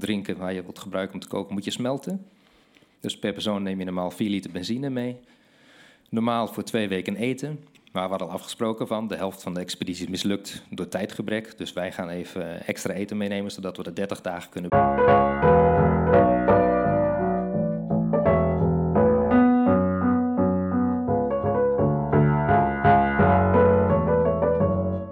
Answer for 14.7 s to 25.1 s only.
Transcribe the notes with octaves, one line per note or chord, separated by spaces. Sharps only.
C#2 C#5
B4
C#2 C#5
E1 B4
E1
B4
B1 C#5
B1 B4 D5
G#1
F#3
A1
A1
D5
E1 C#5 E5
E1
A1 B4
B3
F#2
B3
F#2
B3
C#2 B4
C#5
C#2 C#5
B4
D2 C#5
D2
C#2
C#2
F#1
A3 B4
E1 C#5
B4 D5
A3 C#5 E5
B4 D5
F#1 C#5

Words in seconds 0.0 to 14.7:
drinken, waar je wilt gebruiken om te koken, moet je smelten. Dus per persoon neem je normaal 4 liter benzine mee. Normaal voor twee weken eten. Maar we hadden al afgesproken van de helft van de expeditie is mislukt door tijdgebrek. Dus wij gaan even extra eten meenemen, zodat we er 30 dagen kunnen